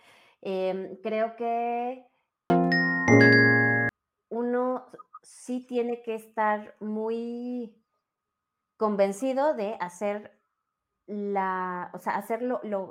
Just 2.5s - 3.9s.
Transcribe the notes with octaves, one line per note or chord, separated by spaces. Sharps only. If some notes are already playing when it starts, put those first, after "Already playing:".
Already playing: F3 C4 F4 A#4
A#6
A#2 G#3 C#4 C7
G#6
G#6